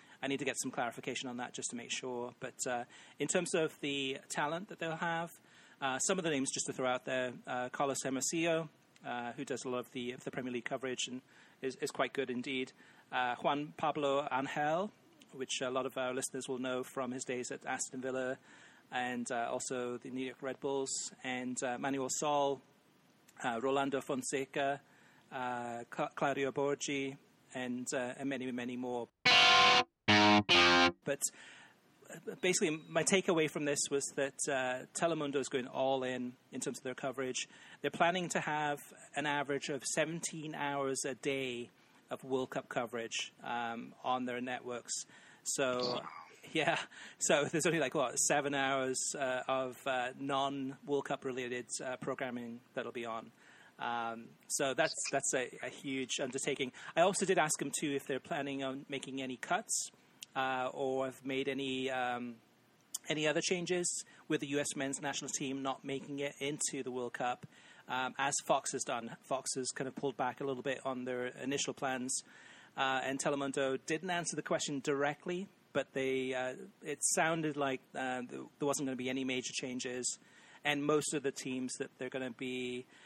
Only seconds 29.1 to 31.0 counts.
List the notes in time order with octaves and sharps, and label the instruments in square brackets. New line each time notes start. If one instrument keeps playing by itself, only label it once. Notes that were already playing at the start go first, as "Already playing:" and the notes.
[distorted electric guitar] B3 F4
G#2
F2 F3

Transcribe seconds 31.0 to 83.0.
But uh, basically, my takeaway from this was that Telemundo is going all in in terms of their coverage. They're planning to have an average of 17 hours a day of World Cup coverage um, on their networks. So yeah. So there's only like what seven hours uh, of uh, non World Cup related uh, programming that'll be on. Um, so that's that's a, a, huge undertaking. I also did ask them too if they're planning on making any cuts uh, or have made any um, any other changes with the U.S. men's national team not making it into the World Cup. Um, as Fox has done, Fox has kind of pulled back a little bit on their initial plans, uh, and Telemundo didn't answer the question directly, but they uh, it sounded like uh, there wasn't going to be any major changes, and most of the teams that they're going to be